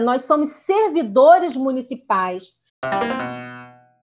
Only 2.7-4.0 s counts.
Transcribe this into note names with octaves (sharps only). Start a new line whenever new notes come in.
C3
G3
A#3
C4
B2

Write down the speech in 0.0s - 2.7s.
Nós somos servidores municipais.